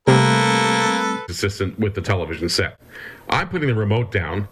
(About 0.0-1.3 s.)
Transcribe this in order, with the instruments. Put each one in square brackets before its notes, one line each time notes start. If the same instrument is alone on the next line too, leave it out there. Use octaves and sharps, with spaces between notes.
[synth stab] C3 [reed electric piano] G3 A3 C4 [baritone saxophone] A#3 [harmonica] A4 B4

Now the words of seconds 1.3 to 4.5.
assistant with the television set. I'm putting the remote down.